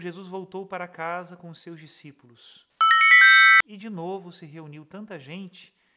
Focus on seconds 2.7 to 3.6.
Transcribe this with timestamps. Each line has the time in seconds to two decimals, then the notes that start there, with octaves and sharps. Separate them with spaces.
2.81 E6
2.91 A#6
3.01 C#7
3.11 B6
3.21 G6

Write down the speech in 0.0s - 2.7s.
Jesus voltou para casa com os seus discípulos,